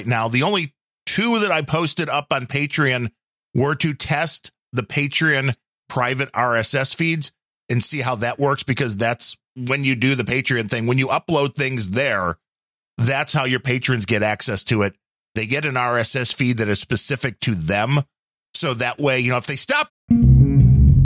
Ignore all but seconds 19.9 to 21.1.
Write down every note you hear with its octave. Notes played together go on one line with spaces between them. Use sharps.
A#3
C2
C#3
B1
C#2
F1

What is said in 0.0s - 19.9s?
now. The only two that I posted up on Patreon were to test the Patreon private RSS feeds and see how that works because that's when you do the Patreon thing. When you upload things there, that's how your patrons get access to it. They get an RSS feed that is specific to them. So that way, you know, if they stop